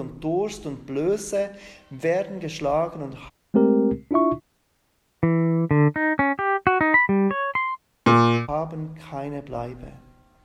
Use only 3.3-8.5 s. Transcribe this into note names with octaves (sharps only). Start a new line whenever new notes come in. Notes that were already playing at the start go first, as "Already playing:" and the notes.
G#3 A3 C4 G4 A#4
D4 E4 F4 E5 C#6
E3
D3
D#4
C#4
G4
F#4
D#4
B5
G3
C#5
C6
A#2